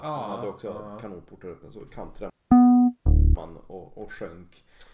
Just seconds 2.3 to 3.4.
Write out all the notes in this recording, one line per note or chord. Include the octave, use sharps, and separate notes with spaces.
B3
D1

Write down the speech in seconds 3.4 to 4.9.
man och, och sjönk.